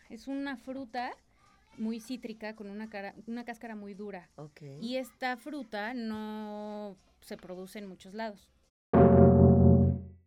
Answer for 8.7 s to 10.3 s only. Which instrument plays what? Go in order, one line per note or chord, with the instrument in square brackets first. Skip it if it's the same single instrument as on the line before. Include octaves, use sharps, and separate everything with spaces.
[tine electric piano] F2 C3 F#3 A3 A#3